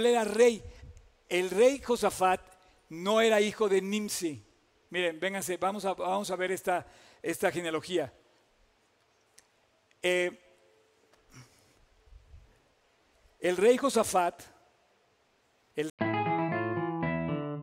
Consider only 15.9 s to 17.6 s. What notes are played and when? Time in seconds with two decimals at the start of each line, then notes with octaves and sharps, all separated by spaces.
16.01 A2 E4
16.14 G#4
16.26 E3 G#4
16.38 E4
16.51 A2 F4
16.77 E3
17.03 E2 E4
17.28 D3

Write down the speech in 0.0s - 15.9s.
era rey. El rey Josafat no era hijo de Nimsi. Miren, vénganse, vamos a, vamos a ver esta, esta genealogía. Eh, el rey Josafat, el